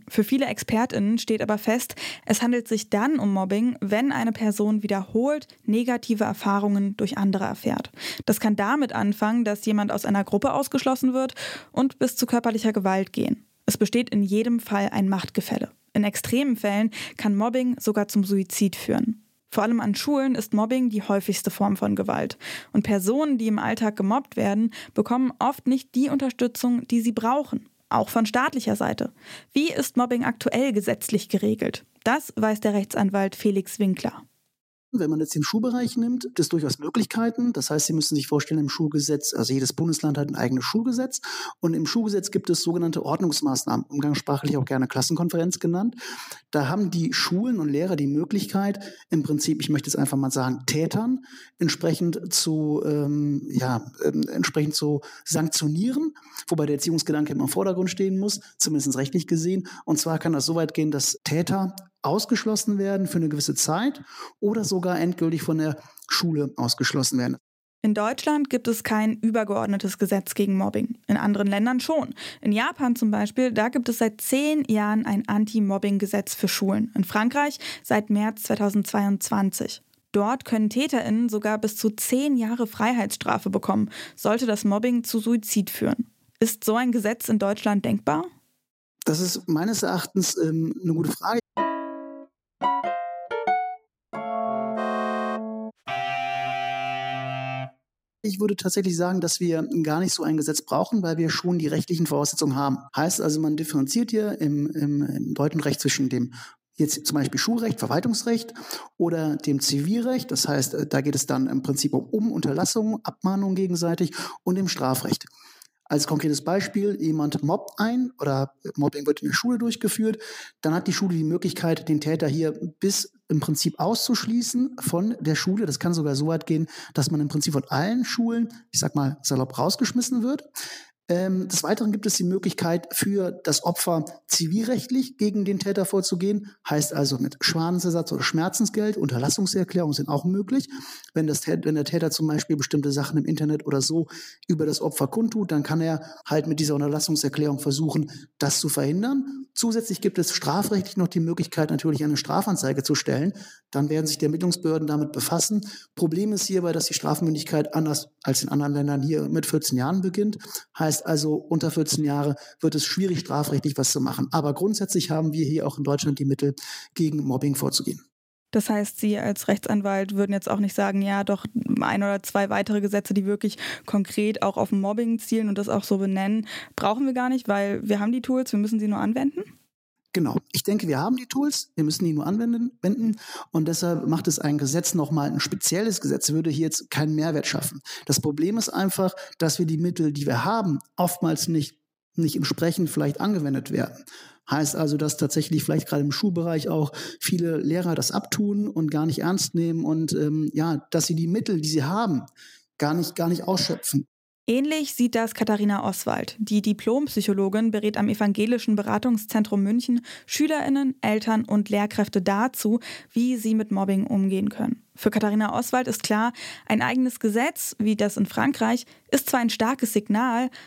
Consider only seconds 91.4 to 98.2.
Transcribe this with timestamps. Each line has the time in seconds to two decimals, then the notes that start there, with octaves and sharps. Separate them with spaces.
91.57 C#4 E4 D#5 B5
92.61 C#4 F#5 B5
92.83 C5 D#5 F5
93.31 A4 A#4 D5
93.47 F#5
94.13 A3 C#5 F5
94.46 C3
94.76 F#4 C5 D#5
95.88 C3 G4 F5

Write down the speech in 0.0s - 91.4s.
Für viele Expertinnen steht aber fest, es handelt sich dann um Mobbing, wenn eine Person wiederholt negative Erfahrungen durch andere erfährt. Das kann damit anfangen, dass jemand aus einer Gruppe ausgeschlossen wird und bis zu körperlicher Gewalt gehen. Es besteht in jedem Fall ein Machtgefälle. In extremen Fällen kann Mobbing sogar zum Suizid führen. Vor allem an Schulen ist Mobbing die häufigste Form von Gewalt. Und Personen, die im Alltag gemobbt werden, bekommen oft nicht die Unterstützung, die sie brauchen. Auch von staatlicher Seite. Wie ist Mobbing aktuell gesetzlich geregelt? Das weiß der Rechtsanwalt Felix Winkler. Wenn man jetzt den Schulbereich nimmt, gibt es durchaus Möglichkeiten. Das heißt, Sie müssen sich vorstellen, im Schulgesetz, also jedes Bundesland hat ein eigenes Schulgesetz und im Schulgesetz gibt es sogenannte Ordnungsmaßnahmen, umgangssprachlich auch gerne Klassenkonferenz genannt. Da haben die Schulen und Lehrer die Möglichkeit, im Prinzip, ich möchte jetzt einfach mal sagen, Tätern entsprechend zu, ähm, ja, äh, entsprechend zu sanktionieren, wobei der Erziehungsgedanke immer im Vordergrund stehen muss, zumindest rechtlich gesehen. Und zwar kann das so weit gehen, dass Täter ausgeschlossen werden für eine gewisse Zeit oder sogar endgültig von der Schule ausgeschlossen werden. In Deutschland gibt es kein übergeordnetes Gesetz gegen Mobbing. In anderen Ländern schon. In Japan zum Beispiel, da gibt es seit zehn Jahren ein Anti-Mobbing-Gesetz für Schulen. In Frankreich seit März 2022. Dort können TäterInnen sogar bis zu zehn Jahre Freiheitsstrafe bekommen, sollte das Mobbing zu Suizid führen. Ist so ein Gesetz in Deutschland denkbar? Das ist meines Erachtens ähm, eine gute Frage.